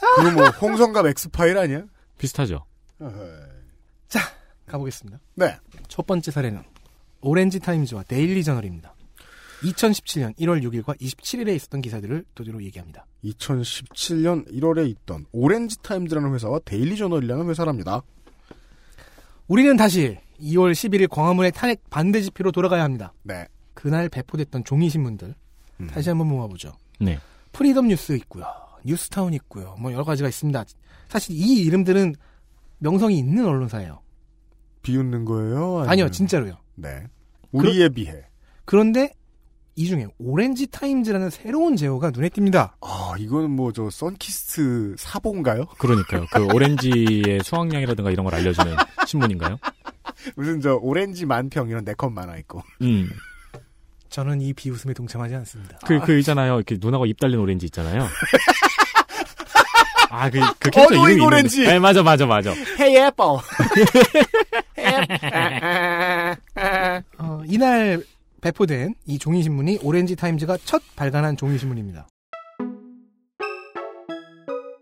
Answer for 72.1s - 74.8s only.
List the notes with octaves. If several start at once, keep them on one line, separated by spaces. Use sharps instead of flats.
E5
G#3 B3
F#4 G#4 C#5 G5 D#6 E7
F4 G4 A4 C#5 E5
E3 E5 G#6
C#4 B4 D#6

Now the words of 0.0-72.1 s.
그거 뭐 홍성갑 엑스파일 아니야? 비슷하죠. 가보겠습니다. 네. 첫 번째 사례는 오렌지 타임즈와 데일리 저널입니다. 2017년 1월 6일과 27일에 있었던 기사들을 토대로 얘기합니다. 2017년 1월에 있던 오렌지 타임즈라는 회사와 데일리 저널이라는 회사랍니다. 우리는 다시 2월 11일 광화문의 탄핵 반대 집회로 돌아가야 합니다. 네. 그날 배포됐던 종이 신문들 음. 다시 한번 모아보죠. 네. 프리덤 뉴스 있고요. 뉴스타운 있고요. 뭐 여러 가지가 있습니다. 사실 이 이름들은 명성이 있는 언론사예요. 비웃는 거예요? 아니면- 아니요, 진짜로요. 네. 우리에 비해. 그런데 이 중에 오렌지 타임즈라는 새로운 제호가 눈에 띕니다. 아, 이거는 뭐 저 선키스트 사본가요? 그러니까요. 그 오렌지의 수확량이라든가 이런 걸 알려주는 신문인가요? 무슨 저 오렌지 만평 이런 네컷 만화 있고. 음. 저는 이 비웃음에 동참하지 않습니다. 그, 그 있잖아요. 이렇게 눈하고 입 달린 오렌지 있잖아요. 아, 그, 그 캐릭터 이름이 오렌지. 네, 맞아, 맞아, 맞아. Hey Apple. 어, 이날 배포된 이 종이 신문이 오렌지 타임즈가 첫 발간한 종이 신문입니다.